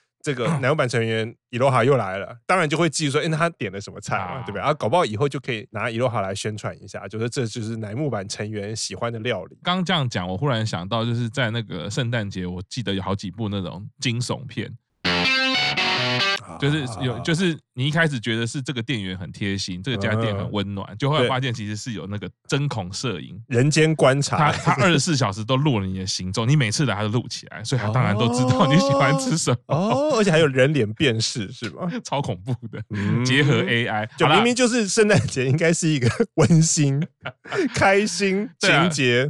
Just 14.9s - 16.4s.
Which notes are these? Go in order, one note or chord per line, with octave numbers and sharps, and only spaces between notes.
F2
C4
C#2 F#5
F#3 A#3
B2
G3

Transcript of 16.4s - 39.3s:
就是有，就是你一开始觉得是这个店员很贴心，这个家店很温暖，就后来发现其实是有那个针孔摄影、人间观察，他他二十四小时都录了你的行踪，你每次来他都录起来，所以他当然都知道你喜欢吃什么。哦，而且还有人脸辨识，是吧？超恐怖的。结合 AI，就明明就是圣诞节，应该是一个温馨、开心情节。